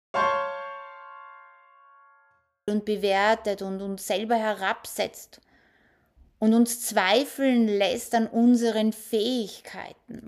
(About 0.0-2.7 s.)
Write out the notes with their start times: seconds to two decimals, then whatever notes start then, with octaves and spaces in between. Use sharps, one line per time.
0.14 C#5 F5 A5 C6 C#6 G6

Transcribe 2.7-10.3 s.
und bewertet und uns selber herabsetzt und uns zweifeln lässt an unseren Fähigkeiten.